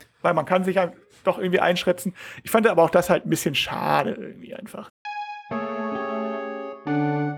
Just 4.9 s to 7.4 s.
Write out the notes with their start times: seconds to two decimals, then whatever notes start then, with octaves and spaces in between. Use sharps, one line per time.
5.05 G#5
5.51 A3 A#3 G#4 C#5
5.92 C#4 G4
6.87 D3 C#4 D4 F#5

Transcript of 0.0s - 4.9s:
weil man kann sich ja doch irgendwie einschätzen. Ich fand aber auch das halt ein bisschen schade irgendwie einfach.